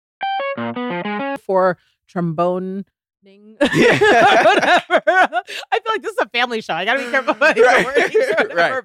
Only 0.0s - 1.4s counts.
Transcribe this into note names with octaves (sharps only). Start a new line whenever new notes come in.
G5
C#5
A#2
B3
F3
G#3
C#4